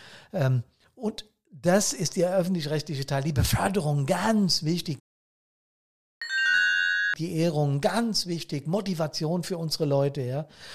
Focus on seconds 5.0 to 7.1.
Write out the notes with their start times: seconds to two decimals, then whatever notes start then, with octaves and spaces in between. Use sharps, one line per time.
6.21 A#6
6.30 G6
6.38 F7
6.46 F#6
6.54 G#6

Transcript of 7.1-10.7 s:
Die Ehrung, ganz wichtig. Motivation für unsere Leute, ja.